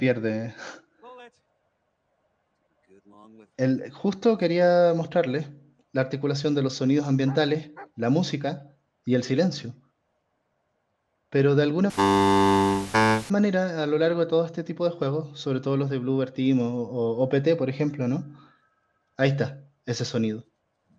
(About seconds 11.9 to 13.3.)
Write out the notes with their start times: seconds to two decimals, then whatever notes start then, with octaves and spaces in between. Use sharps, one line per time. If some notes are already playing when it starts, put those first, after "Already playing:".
11.98 G2
12.94 A2